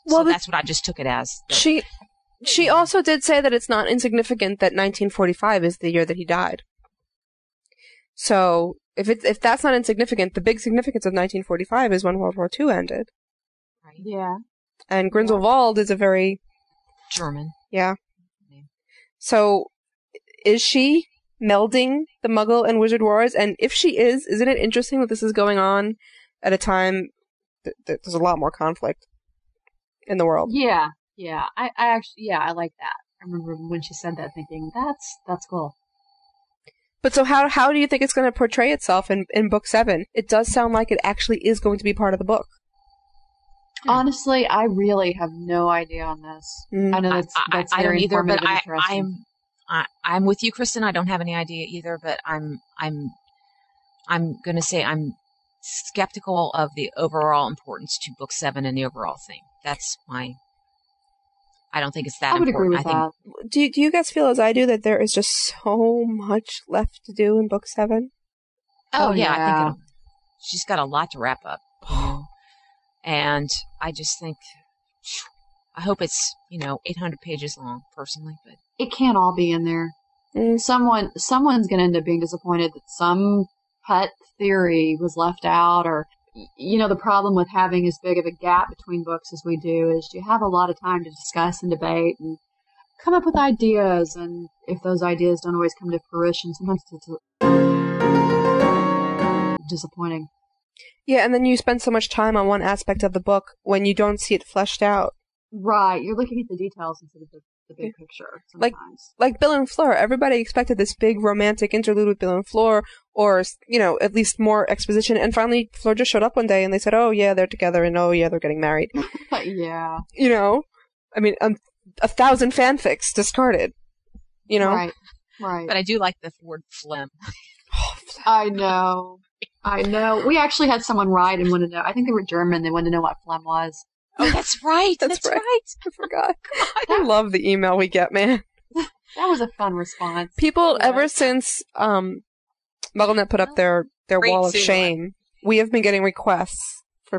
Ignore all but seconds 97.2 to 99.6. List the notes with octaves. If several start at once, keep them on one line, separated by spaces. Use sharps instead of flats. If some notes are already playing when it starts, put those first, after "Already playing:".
C#3 F3 A#3 C5
C#3 F3 A#3 A#4
A#4
A#4
C5
D#3 F#3 C4 C#5
D#3 F#3 C4 C#5